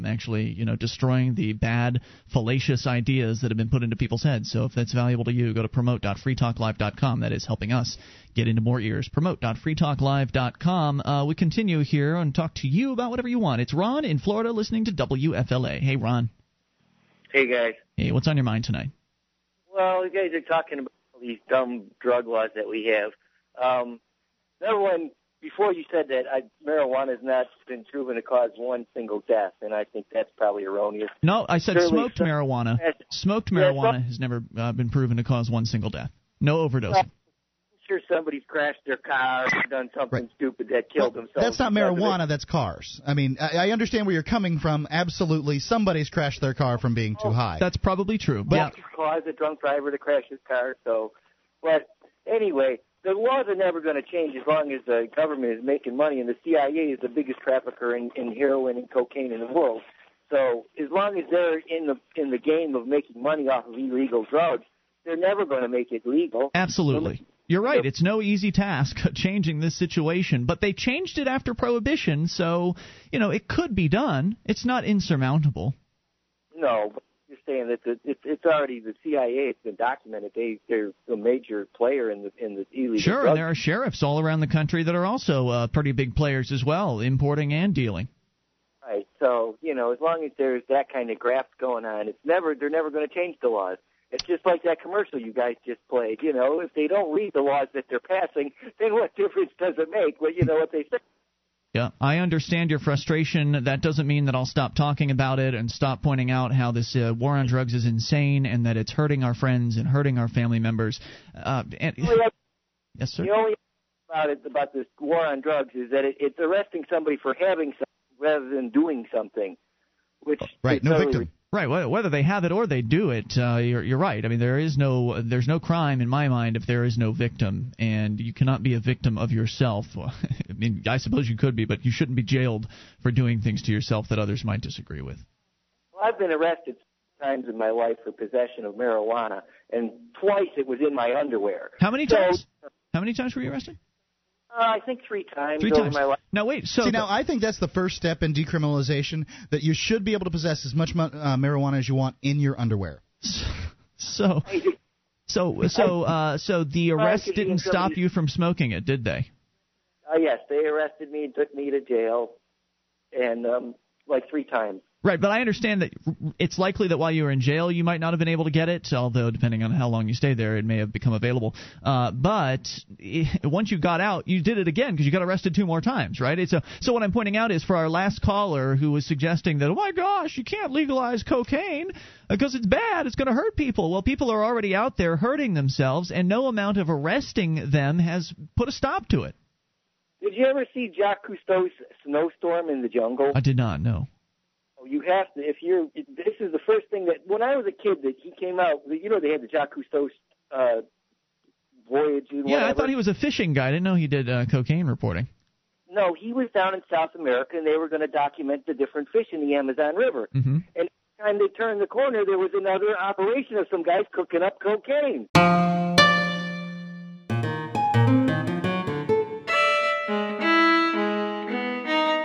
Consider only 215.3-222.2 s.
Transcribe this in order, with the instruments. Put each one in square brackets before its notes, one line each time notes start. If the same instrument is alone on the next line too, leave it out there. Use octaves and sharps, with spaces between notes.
[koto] F3
D5
[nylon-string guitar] A#2
D#3
G#5
A#2
C4
D#3
F3
F#3
D3
A4
[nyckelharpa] D5 E5
G#3
E4
G#3
B3
D#4 A#5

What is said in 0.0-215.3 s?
actually, you know, destroying the bad, fallacious ideas that have been put into people's heads. So if that's valuable to you, go to promote.freetalklive.com. That is helping us get into more ears. Promote.freetalklive.com. Uh, we continue here and talk to you about whatever you want. It's Ron in Florida listening to WFLA. Hey, Ron. Hey guys. Hey, what's on your mind tonight? Well, you guys are talking about all these dumb drug laws that we have. Um, number one, before you said that I, marijuana has not been proven to cause one single death, and I think that's probably erroneous. No, I said Surely smoked some- marijuana. Yes. Smoked Yeah, marijuana some- has never uh, been proven to cause one single death. No overdosing. I'm sure somebody's crashed their car or done something stupid that killed themselves. That's not because of it. marijuana. That's cars. I mean, I, I understand where you're coming from. Absolutely, somebody's crashed their car from being too high. That's probably true. But cause a drunk driver to crash his car. So, but anyway, the laws are never going to change as long as the government is making money, and the CIA is the biggest trafficker in, in heroin and cocaine in the world. So, as long as they're in the in the game of making money off of illegal drugs, they're never going to make it legal. Absolutely. You're right. It's no easy task changing this situation, but they changed it after prohibition, so, you know, it could be done. It's not insurmountable. No, saying that the, it's it's already the CIA. It's been documented. They they're a major player in the in the illegal. Sure, drug and there are sheriffs all around the country that are also uh, pretty big players as well, importing and dealing. Right. So you know, as long as there's that kind of graft going on, it's never they're never going to change the laws. It's just like that commercial you guys just played. You know, if they don't read the laws that they're passing, then what difference does it make? Well, you know what they say. Yeah, I understand your frustration. That doesn't mean that I'll stop talking about it and stop pointing out how this uh, war on drugs is insane and that it's hurting our friends and hurting our family members. Uh, and, yes, sir. The only thing about it about this war on drugs is that it, it's arresting somebody for having something rather than doing something, which Right, no totally victim. Right, wh- whether they have it or they do it, uh, you're, you're right. I mean, there is no there's no crime in my mind if there is no victim, and you cannot be a victim of yourself. I mean, I suppose you could be, but you shouldn't be jailed for doing things to yourself that others might disagree with. Well, I've been arrested times in my life for possession of marijuana, and twice it was in my underwear. How many So, times? How many times were you arrested? Uh, I think three times Three over times. my life. Now wait, so See, now I think that's the first step in decriminalization that you should be able to possess as much uh, marijuana as you want in your underwear. So, so, so, uh, so the Well, arrest it could be didn't stop you from smoking it, did they? Uh, yes, they arrested me and took me to jail, and um, like three times. Right, but I understand that it's likely that while you were in jail, you might not have been able to get it. Although, depending on how long you stayed there, it may have become available. Uh, but eh, once you got out, you did it again because you got arrested two more times, right? It's a, so what I'm pointing out is for our last caller who was suggesting that, oh my gosh, you can't legalize cocaine because it's bad, it's going to hurt people. Well, people are already out there hurting themselves, and no amount of arresting them has put a stop to it. Did you ever see Jacques Cousteau's Snowstorm in the Jungle? I did not know. You have to. If you're, this is the first thing that when I was a kid that he came out. You know, they had the Jacques Cousteau uh, voyage. And Yeah, I thought he was a fishing guy. I didn't know he did uh, cocaine reporting. No, he was down in South America, and they were going to document the different fish in the Amazon River. hmm And every time they turned the corner, there was another operation of some guys cooking up cocaine.